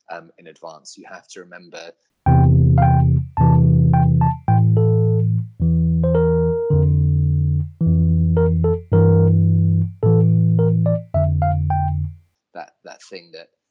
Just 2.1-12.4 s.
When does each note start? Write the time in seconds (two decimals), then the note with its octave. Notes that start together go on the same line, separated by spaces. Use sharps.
2.26 E2 C3 E3 G5
2.78 F5
2.82 G5
3.37 E2 C3 E3 A5
3.94 G5
4.21 A5
4.48 A2 E3 G5
4.77 A4
5.59 E2 E3
6.04 C5
6.15 A#4
6.70 F2 D3
7.81 E3
7.86 F2
8.37 A#4
8.64 A4
8.92 G2 E3 A#4
10.03 A2 E3 A4
10.59 A#4
10.86 D5
11.14 F2 D3 E5
11.42 F5
11.70 G5